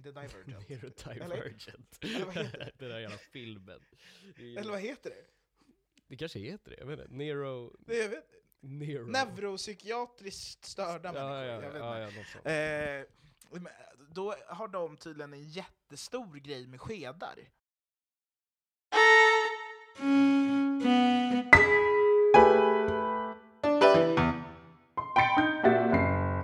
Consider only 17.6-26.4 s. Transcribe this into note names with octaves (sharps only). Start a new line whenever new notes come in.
A4 A#5
C#4
B3
E4 G#4 B6
A3 G4 B4 G#5
D4
G4 B4 D5 E5
E3
E2
C6
G5 B5 C6 A6 C#7
D#4 G6
A#2 F#4 G4 E5 A6
F#1 C7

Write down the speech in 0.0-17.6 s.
Inte divergent. Neurodivergent. Eller vad heter det? Den där jävla filmen. Eller vad heter det? Det kanske heter det, jag vet inte. Neuro... det jag vet, Neuro... neuropsykiatriskt störda Ja, människor. ja, jag vet ja, inte. ja, något sånt. Eh, då har de tydligen en jättestor grej med skedar.